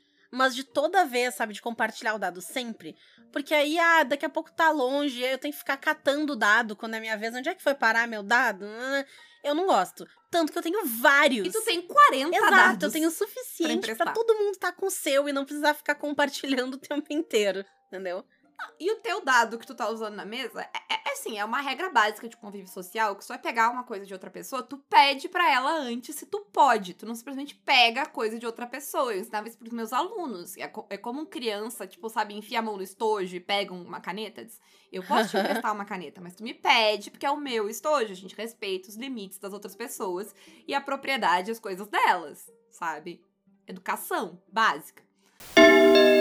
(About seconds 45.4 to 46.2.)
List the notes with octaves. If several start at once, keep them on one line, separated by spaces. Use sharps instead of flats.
B3 D#4 G4 E5
D#5